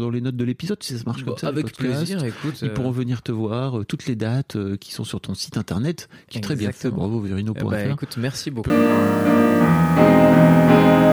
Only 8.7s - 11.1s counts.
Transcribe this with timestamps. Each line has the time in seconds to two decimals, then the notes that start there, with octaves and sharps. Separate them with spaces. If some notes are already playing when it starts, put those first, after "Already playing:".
Already playing: G#2 F3 A#3 D4
8.90 G#2
9.25 F3 A#3 D4
9.61 E2
9.96 B2 G#3 C4 D#4
10.32 E2
10.67 B2 G#3 C4 D#4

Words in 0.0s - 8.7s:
dans les notes de l'épisode si ça marche comme ça. Avec plaisir, écoute. Ils euh, pourront venir te voir, euh, toutes les dates euh, qui sont sur ton site internet, qui est très bien fait. Bravo Verino eh pour ben, écoute, merci Ils beaucoup.